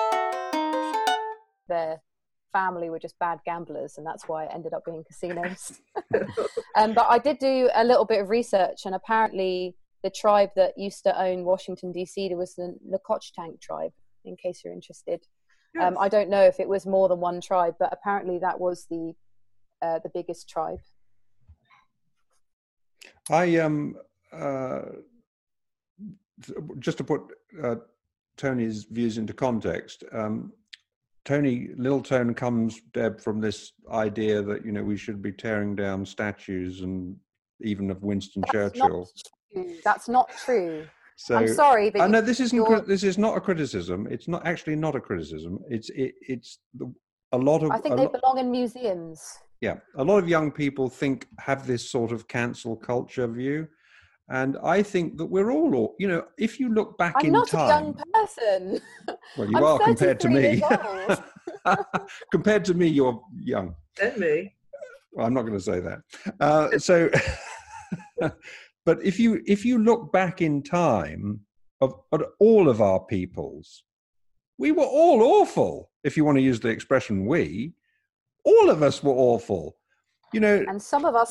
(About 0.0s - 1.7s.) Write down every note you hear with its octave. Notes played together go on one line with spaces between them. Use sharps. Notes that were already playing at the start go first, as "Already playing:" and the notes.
Already playing: A4 E5
F#4
C5
D#4
C5
A4
F#5